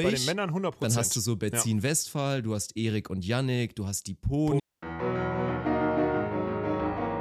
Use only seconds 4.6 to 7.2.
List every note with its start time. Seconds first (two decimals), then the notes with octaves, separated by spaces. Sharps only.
4.82 E2
4.99 B2 F#3 B3
5.15 E2
5.31 B2 F#3 B3
5.48 D#2
5.65 D#3 A#3 D#4 F#4
5.81 D#2
5.97 D#3 A#3 D#4 F#4
6.14 G#2
6.31 D#3 F#3 C#4
6.47 G#2
6.64 D#3 F#3 C#4
6.80 G#1
6.96 E3 A#3 C#4